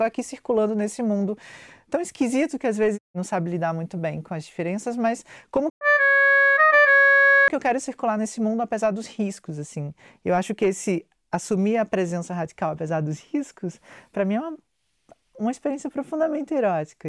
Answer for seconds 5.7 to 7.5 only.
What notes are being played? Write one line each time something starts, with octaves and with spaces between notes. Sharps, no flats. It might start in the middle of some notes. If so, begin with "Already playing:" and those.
D5
C#5
D#5
D5
C#5